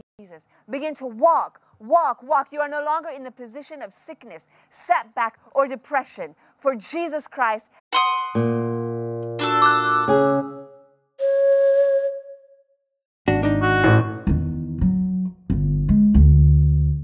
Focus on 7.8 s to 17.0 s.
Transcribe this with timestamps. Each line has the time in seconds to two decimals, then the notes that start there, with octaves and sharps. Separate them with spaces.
7.93 F#5 C6 D#6
8.35 A#2
9.39 D4 F#4 A4
9.62 D6 E6 F#6
10.08 C#3 G#4
11.20 C#5
13.28 G#1 D4 F#4
13.43 D4 D#4
13.62 F#4
13.84 A1
14.27 E2 D#3
14.81 F#3
15.50 G1 D3
15.89 G#3
16.14 D2